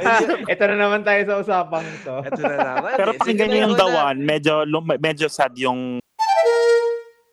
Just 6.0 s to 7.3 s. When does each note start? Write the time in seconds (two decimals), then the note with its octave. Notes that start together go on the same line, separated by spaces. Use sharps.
6.19 A5
6.28 G5
6.36 E5
6.44 A#4